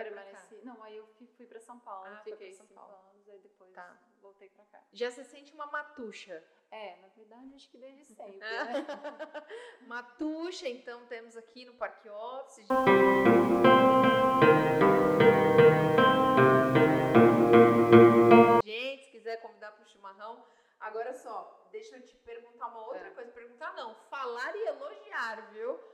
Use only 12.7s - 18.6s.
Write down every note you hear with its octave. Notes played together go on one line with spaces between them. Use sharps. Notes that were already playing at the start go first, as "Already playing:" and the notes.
Already playing: C4
G3
A#2
C4
C4
D#3
G2
D#3
D#3
C4
C3
D#3
A#2
A#2
A#2
A#3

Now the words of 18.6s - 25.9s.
Gente, se quiser convidar para o chimarrão. Agora só, deixa eu te perguntar uma outra É. coisa. Perguntar não, falar e elogiar, viu?